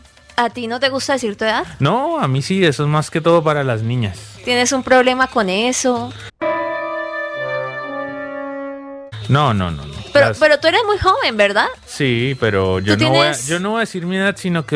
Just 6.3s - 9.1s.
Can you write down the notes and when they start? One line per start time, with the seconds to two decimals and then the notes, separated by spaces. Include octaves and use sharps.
6.42 E4 D5 D#5
7.36 C3
7.83 C#4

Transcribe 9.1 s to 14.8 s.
No, no, no, no. Pero, Las- pero tú eres muy joven, ¿verdad? Sí, pero yo no, voy a, yo no voy a decir mi edad, sino que